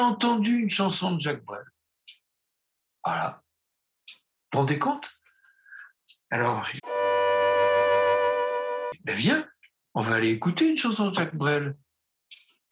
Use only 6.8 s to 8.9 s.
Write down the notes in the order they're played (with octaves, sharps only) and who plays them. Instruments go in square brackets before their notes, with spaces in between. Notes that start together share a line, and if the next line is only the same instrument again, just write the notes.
[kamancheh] B4 D5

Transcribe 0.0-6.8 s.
entendu une chanson de Jacques Brel. Voilà. Vous vous rendez compte? Alors,